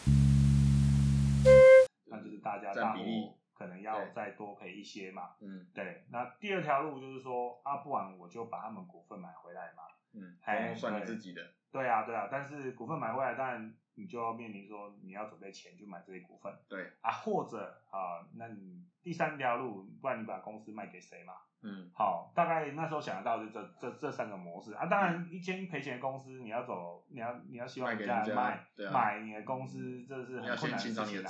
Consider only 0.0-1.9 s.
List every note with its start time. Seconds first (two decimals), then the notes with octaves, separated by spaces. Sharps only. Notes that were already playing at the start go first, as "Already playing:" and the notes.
0.07 C#2
1.45 C5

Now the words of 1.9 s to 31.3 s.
那就是大家大伙可能要再多赔一些嘛。嗯。对，那第二条路就是说，啊，不然我就把他们股份买回来嘛。嗯，哎通通算你自己的，对啊，对啊，但是股份买回来，当然你就要面临说你要准备钱去买这些股份对，啊，或者啊，那你第三条路，不然你把公司卖给谁嘛？嗯好，大概那时候想得到就这这这三个模式啊。当然，一间赔钱的公司，你要走，你要你要希望人家来卖对啊买你的公司，这是很困难的先清偿你事情啊。